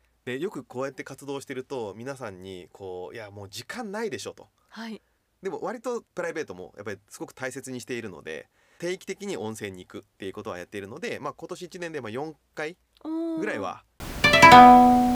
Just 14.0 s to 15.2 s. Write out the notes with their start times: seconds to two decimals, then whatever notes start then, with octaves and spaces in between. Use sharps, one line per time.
14.24 D5
14.33 E5
14.42 E4
14.52 B3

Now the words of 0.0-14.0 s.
でよくこうやって活動してると皆さんにこういやもう時間ないでしょと、はい、でも割とプライベートもやっぱりすごく大切にしているので定期的に温泉に行くっていうことはやっているので、まあ、今年1年でまあ4回ぐらいは